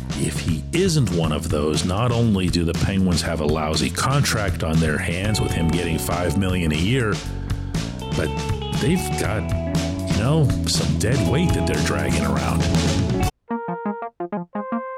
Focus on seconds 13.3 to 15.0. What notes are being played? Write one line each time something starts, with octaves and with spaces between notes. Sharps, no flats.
A#3 A#4
F3
G#3
A#3
F3
G#3
F3
G#3 C5
A#3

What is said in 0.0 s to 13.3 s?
If he isn't one of those, not only do the Penguins have a lousy contract on their hands with him getting 5 million a year, but they've got, you know, some dead weight that they're dragging around.